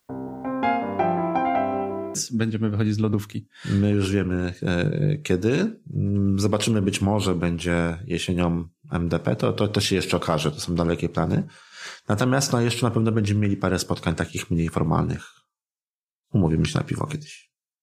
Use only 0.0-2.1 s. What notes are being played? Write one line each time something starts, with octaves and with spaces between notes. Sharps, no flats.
C2
C3
C4
A#3 F5 G#5
G2
F3 E5 G5
E4
C4 G5
F5
G2 E5 G5
G3
E4